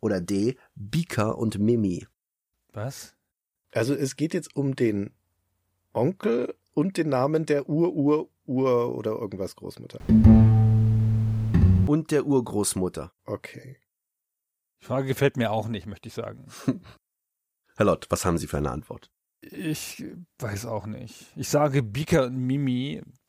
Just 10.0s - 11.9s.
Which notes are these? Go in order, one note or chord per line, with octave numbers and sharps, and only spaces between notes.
A2
A2
E2
F#2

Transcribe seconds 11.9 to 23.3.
Und der Urgroßmutter. Okay. Die Frage gefällt mir auch nicht, möchte ich sagen. Herr Lott, was haben Sie für eine Antwort? Ich weiß auch nicht. Ich sage Beaker und Mimi,